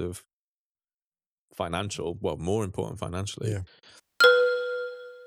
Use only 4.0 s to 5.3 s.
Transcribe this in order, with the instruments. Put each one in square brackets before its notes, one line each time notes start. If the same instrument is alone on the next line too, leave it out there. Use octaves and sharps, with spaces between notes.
[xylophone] B4 F6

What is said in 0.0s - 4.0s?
of financial, well, more important financially Yeah.